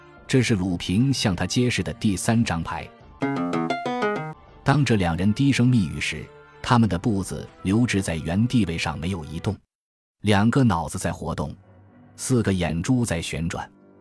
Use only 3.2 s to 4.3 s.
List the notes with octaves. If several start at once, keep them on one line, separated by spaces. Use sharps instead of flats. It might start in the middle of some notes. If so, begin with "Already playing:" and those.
C#3
F2
E2
F5
B3
G#3
D#3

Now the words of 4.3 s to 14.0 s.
当这两人低声密语时，他们的步子留置在原地位上，没有移动。两个脑子在活动，四个眼珠在旋转。